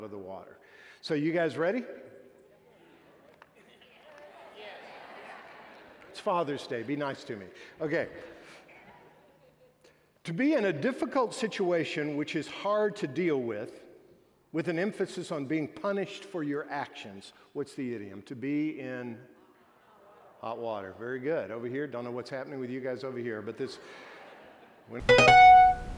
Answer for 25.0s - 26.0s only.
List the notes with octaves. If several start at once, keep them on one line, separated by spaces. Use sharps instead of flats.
B4
D#5
F#5